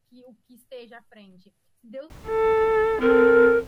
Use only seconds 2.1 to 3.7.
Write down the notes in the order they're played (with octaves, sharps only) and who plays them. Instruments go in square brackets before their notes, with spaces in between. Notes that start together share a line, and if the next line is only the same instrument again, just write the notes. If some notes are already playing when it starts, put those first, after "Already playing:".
[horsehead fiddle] A4
[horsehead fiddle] C4 A4 [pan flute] A#4